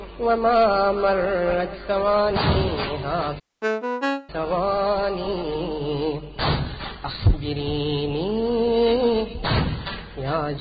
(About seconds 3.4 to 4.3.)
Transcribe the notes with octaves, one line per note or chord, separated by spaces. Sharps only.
A3
B3
C#4